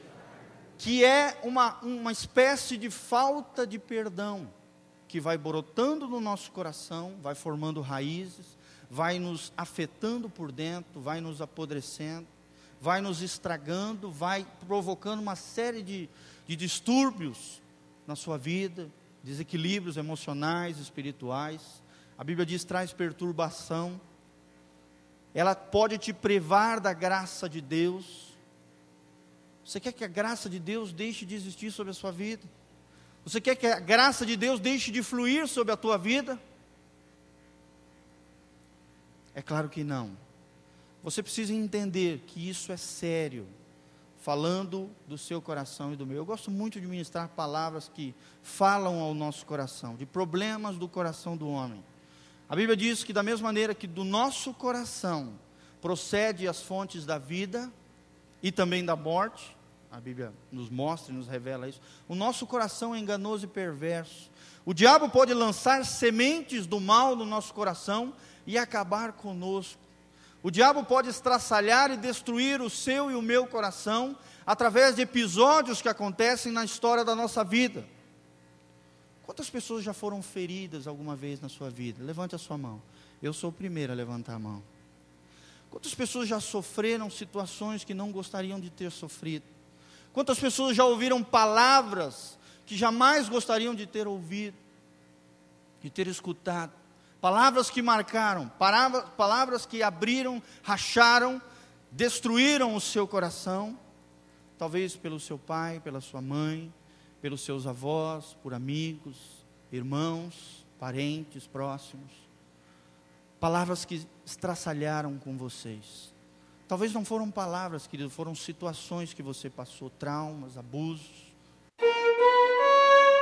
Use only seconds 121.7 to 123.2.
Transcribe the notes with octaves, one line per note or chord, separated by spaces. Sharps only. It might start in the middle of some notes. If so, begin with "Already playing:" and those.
A#4
B4
C#5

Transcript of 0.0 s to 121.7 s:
que é uma, uma espécie de falta de perdão, que vai brotando no nosso coração, vai formando raízes, vai nos afetando por dentro, vai nos apodrecendo, vai nos estragando, vai provocando uma série de, de distúrbios na sua vida, desequilíbrios emocionais, espirituais. A Bíblia diz: traz perturbação. Ela pode te privar da graça de Deus. Você quer que a graça de Deus deixe de existir sobre a sua vida? Você quer que a graça de Deus deixe de fluir sobre a tua vida? É claro que não. Você precisa entender que isso é sério falando do seu coração e do meu. Eu gosto muito de ministrar palavras que falam ao nosso coração, de problemas do coração do homem. A Bíblia diz que, da mesma maneira que do nosso coração procede as fontes da vida e também da morte, a Bíblia nos mostra e nos revela isso. O nosso coração é enganoso e perverso. O diabo pode lançar sementes do mal no nosso coração e acabar conosco. O diabo pode estraçalhar e destruir o seu e o meu coração através de episódios que acontecem na história da nossa vida. Quantas pessoas já foram feridas alguma vez na sua vida? Levante a sua mão. Eu sou o primeiro a levantar a mão. Quantas pessoas já sofreram situações que não gostariam de ter sofrido? Quantas pessoas já ouviram palavras que jamais gostariam de ter ouvido, de ter escutado? palavras que marcaram, palavras que abriram, racharam, destruíram o seu coração, talvez pelo seu pai, pela sua mãe, pelos seus avós, por amigos, irmãos, parentes próximos. Palavras que estraçalharam com vocês. Talvez não foram palavras, querido, foram situações que você passou, traumas, abusos,